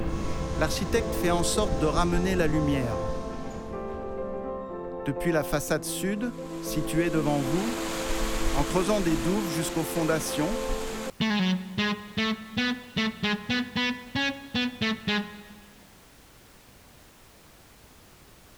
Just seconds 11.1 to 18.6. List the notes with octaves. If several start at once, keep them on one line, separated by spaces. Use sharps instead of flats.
A3
G#3
F#3
G#3
A3
B3
A3
G#3
B3
B3
C#4
B3
A3
G#3